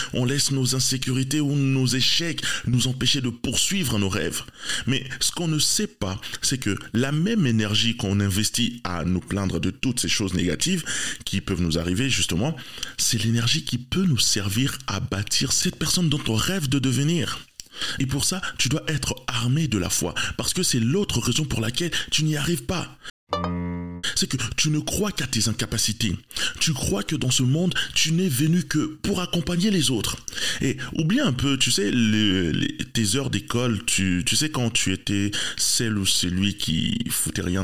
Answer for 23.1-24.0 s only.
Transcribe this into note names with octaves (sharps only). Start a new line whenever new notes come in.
F2 D5
D#5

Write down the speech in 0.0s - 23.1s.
On laisse nos insécurités ou nos échecs nous empêcher de poursuivre nos rêves. Mais ce qu'on ne sait pas, c'est que la même énergie qu'on investit à nous plaindre de toutes ces choses négatives qui peuvent nous arriver justement, c'est l'énergie qui peut nous servir à bâtir cette personne dont on rêve de devenir. Et pour ça, tu dois être armé de la foi, parce que c'est l'autre raison pour laquelle tu n'y arrives pas.